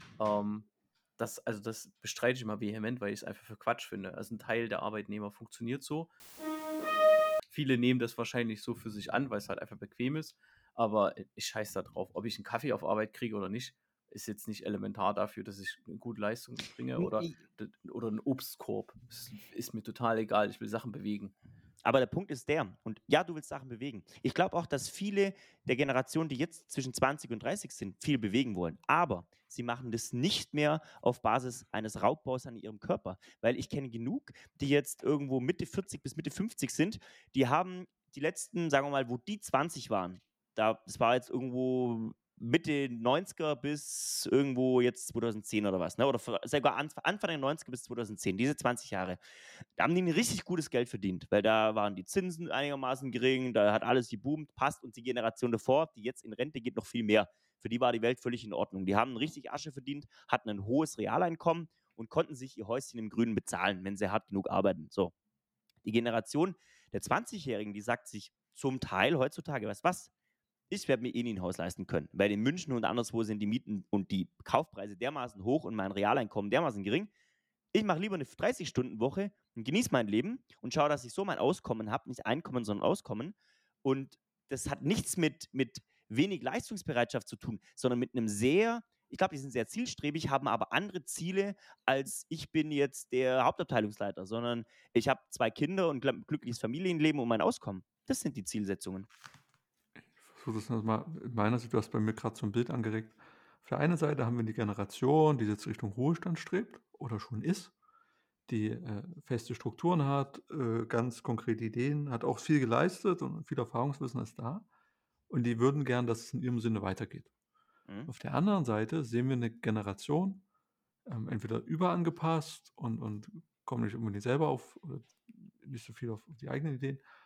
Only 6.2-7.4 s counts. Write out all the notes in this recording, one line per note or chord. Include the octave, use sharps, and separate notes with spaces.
D#4
D#5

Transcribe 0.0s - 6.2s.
Ähm, das, also das bestreite ich immer vehement, weil ich es einfach für Quatsch finde. Also ein Teil der Arbeitnehmer funktioniert so.